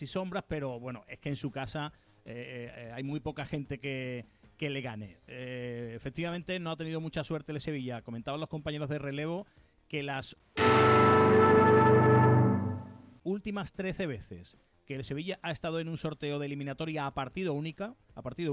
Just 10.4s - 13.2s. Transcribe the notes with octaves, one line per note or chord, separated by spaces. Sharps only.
G2 B2 A4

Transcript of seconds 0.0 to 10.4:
sombras, pero bueno, es que en su casa hay muy poca gente que, que le gane. efectivamente, no ha tenido mucha suerte el Sevilla. Comentaban los compañeros de relevo que las